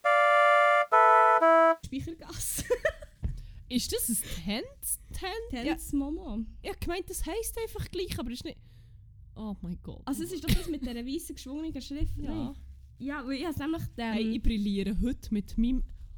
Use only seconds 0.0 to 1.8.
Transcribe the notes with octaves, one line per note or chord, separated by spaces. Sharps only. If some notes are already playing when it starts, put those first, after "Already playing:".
D5 F5
A4 B4 E5
E4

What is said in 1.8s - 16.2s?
Speichergasse. ist das ein? Tänz? Ja, Tanz Momo. ich habe gemeint, das heisst einfach gleich, aber es ist nicht... Oh mein Gott. Also es ist doch das mit dieser weißen geschwungenen Schrift. Ja. Ja, weil ich habe nämlich... Ähm, Hey, ich brilliere heute mit meinem